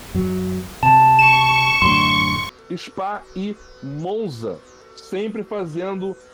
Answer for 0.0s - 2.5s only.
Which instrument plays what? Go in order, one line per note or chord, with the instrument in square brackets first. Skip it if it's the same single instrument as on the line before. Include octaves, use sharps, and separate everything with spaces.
[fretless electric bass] F#2 F#3
[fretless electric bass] C3 [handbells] A5
[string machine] C#6 [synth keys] E7
[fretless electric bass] F#2 A2 D3 [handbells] C6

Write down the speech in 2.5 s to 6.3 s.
Spa e Monza. Sempre fazendo